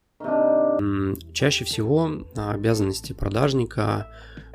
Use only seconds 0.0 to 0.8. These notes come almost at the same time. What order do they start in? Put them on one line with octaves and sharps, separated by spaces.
D#3 C3 D4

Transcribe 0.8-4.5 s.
Чаще всего обязанности продажника